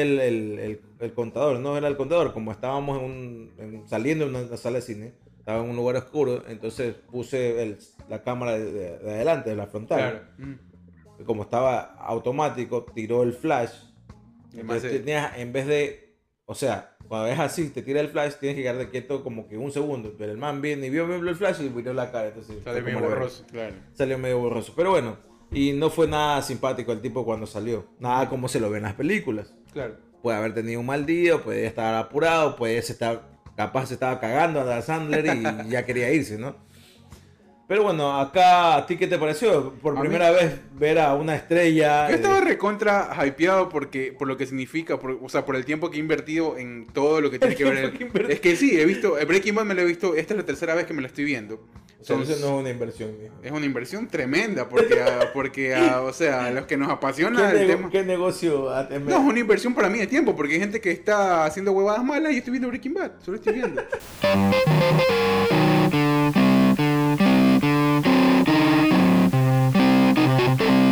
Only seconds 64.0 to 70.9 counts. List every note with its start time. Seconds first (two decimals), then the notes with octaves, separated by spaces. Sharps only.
64.24 G2 D5
64.52 C5
64.67 D#3 F#3
64.81 C5
64.99 C5
65.09 G2 A#4
65.50 D#3 F#3
65.93 D3
66.36 G3 C4
66.79 D3
67.20 G3
67.26 C4
67.63 D3
68.05 F#3 C4
68.47 D3 D#4
68.91 F#3 C4
69.33 C3
69.75 G3 C4
70.17 C3 D#4
70.39 F#4
70.60 G3 C4 A4